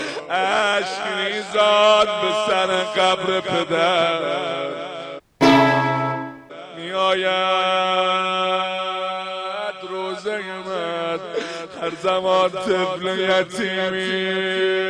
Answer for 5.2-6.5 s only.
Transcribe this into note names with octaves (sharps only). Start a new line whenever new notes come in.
C3 E4 A4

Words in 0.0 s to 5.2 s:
عشق ریزاد به سر قبر پدر.